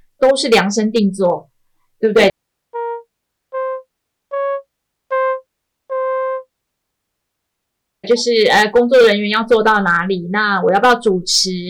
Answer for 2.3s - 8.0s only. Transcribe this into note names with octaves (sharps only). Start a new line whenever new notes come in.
A#4
C5
C#5
C5
C5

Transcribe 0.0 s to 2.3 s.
都是量身定做，对不对？